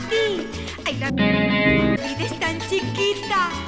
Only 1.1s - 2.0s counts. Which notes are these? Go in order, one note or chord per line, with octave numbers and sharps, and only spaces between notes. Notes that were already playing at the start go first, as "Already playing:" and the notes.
Already playing: E2 C#3 F#3 C4
G#3
G#3
G#3
C2 C3 D#3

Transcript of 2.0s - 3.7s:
vida es tan chiquita,